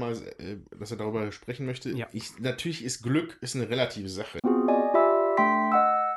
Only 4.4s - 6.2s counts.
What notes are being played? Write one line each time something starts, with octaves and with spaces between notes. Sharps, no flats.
B3 C4 F4 F#4 G#4
D5 D#5 G#5
F4 G4 D5 E5 B5 E6
A3 D4 G5 C6 B6
D#5 F#5 E6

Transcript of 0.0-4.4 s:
mal, äh, dass er darüber sprechen möchte. Ja. Ich, natürlich ist Glück ist eine relative Sache